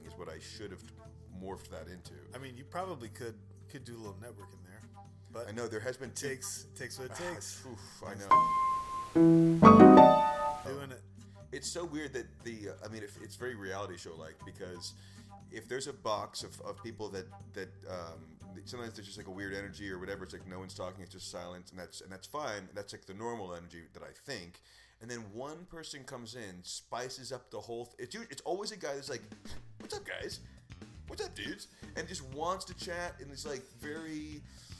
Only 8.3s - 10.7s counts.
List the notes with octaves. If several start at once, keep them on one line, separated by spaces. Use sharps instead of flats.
C6
E3
G1 A3 C#6 D#6
G3 C4 D#4 F#4
D5 D#5 F#5 A5